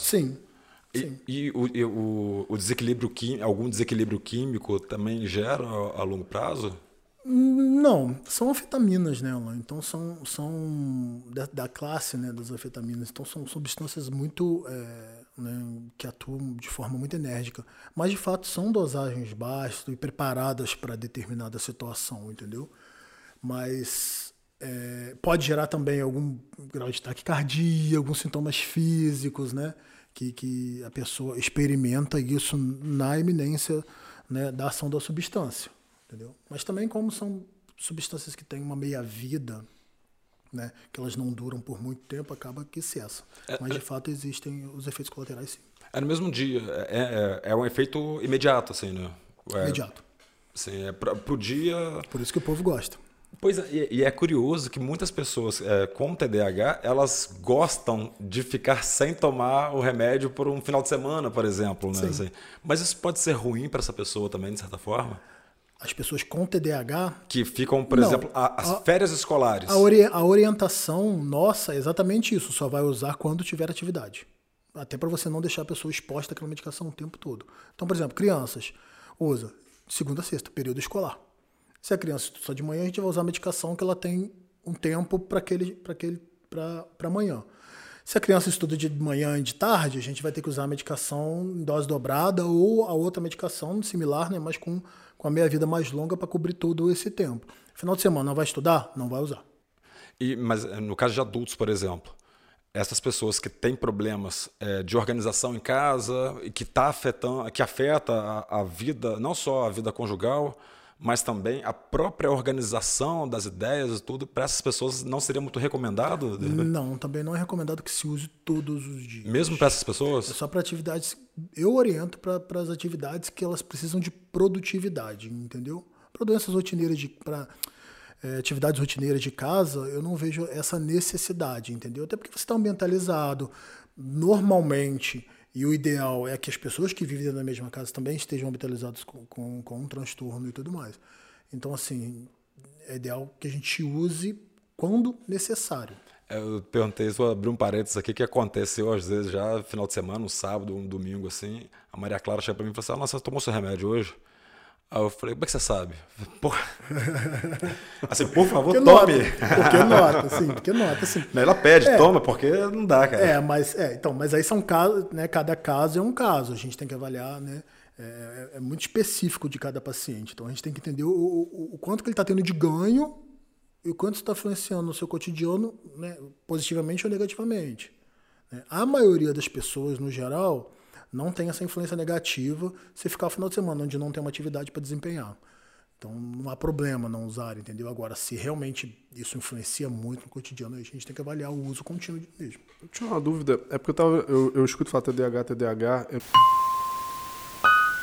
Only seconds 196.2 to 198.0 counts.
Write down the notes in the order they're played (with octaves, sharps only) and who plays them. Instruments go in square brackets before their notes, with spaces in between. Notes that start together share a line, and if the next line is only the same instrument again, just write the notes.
[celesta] C6
[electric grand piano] D#6 F#6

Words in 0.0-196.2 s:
Sim. E, e o, e o- o desequilíbrio químico, algum desequilíbrio químico também gera a, a longo prazo? Não, são anfetaminas, né, Alan? Então são, são da, da classe né, das anfetaminas. Então são substâncias muito é, né, que atuam de forma muito enérgica. Mas de fato são dosagens baixas e preparadas para determinada situação, entendeu? Mas é, pode gerar também algum grau de taquicardia, alguns sintomas físicos, né? Que, que a pessoa experimenta isso na iminência né, da ação da substância, entendeu? Mas também como são substâncias que têm uma meia-vida, né, que elas não duram por muito tempo, acaba que cessa. Mas de fato existem os efeitos colaterais, sim. É no mesmo dia, é, é, é um efeito imediato, assim, né? É, Imediato. Assim, é pra, pro dia. Por isso que o povo gosta. Pois é, e, é curioso que muitas pessoas é, com TDAH elas gostam de ficar sem tomar o remédio por um final de semana, por exemplo. Né? Assim, mas isso pode ser ruim para essa pessoa também, de certa forma? As pessoas com TDAH, Que ficam, por Não, exemplo, a- as a- férias escolares. A, ori- a orientação nossa é exatamente isso, só vai usar quando tiver atividade. Até para você não deixar a pessoa exposta àquela medicação o tempo todo. Então, por exemplo, crianças usa segunda a sexta, período escolar. Se a criança estuda só de manhã, a gente vai usar a medicação que ela tem um tempo para aquele, para aquele, para amanhã. Se a criança estuda de manhã e de tarde, a gente vai ter que usar a medicação em dose dobrada ou a outra medicação similar, né, mas com, com a meia-vida mais longa para cobrir todo esse tempo. Final de semana não vai estudar? Não vai usar. E, mas eh, no caso de adultos, por exemplo, essas pessoas que têm problemas é, de organização em casa e que tá afetando, que afeta a, a vida, não só a vida conjugal, mas também a própria organização das ideias e tudo, para essas pessoas não seria muito recomendado? Não, também não é recomendado que se use todos os dias. Mesmo para essas pessoas? É só para atividades. Eu oriento para as atividades que elas precisam de produtividade, entendeu? Para doenças rotineiras de. Pra, é, atividades rotineiras de casa, eu não vejo essa necessidade, entendeu? Até porque você está ambientalizado. Normalmente, e o ideal é que as pessoas que vivem na mesma casa também estejam habitualizadas com, com, com um transtorno e tudo mais. Então, assim, é ideal que a gente use quando necessário. Eu perguntei, vou abrir um parênteses aqui, que aconteceu às vezes já final de semana, um sábado, um domingo, assim. A Maria Clara chega para mim e fala assim: ah, Nossa, você tomou seu remédio hoje? Aí eu falei, como é que você sabe? Porra. Assim, por favor, porque tome. Nota, porque nota, sim, porque nota, sim. Ela pede, é, toma, porque não dá, cara. É, mas, é, então, mas aí são casos, né? Cada caso é um caso. A gente tem que avaliar, né? É, é, é muito específico de cada paciente. Então a gente tem que entender o, o, o quanto que ele está tendo de ganho e o quanto está influenciando no seu cotidiano, né, positivamente ou negativamente. Né? A maioria das pessoas, no geral, não tem essa influência negativa se ficar o final de semana onde não tem uma atividade para desempenhar. Então não há problema não usar, entendeu? Agora, se realmente isso influencia muito no cotidiano, a gente tem que avaliar o uso contínuo mesmo. Eu tinha uma dúvida, é porque eu, tava, eu, eu escuto falar TDAH, TDAH, eu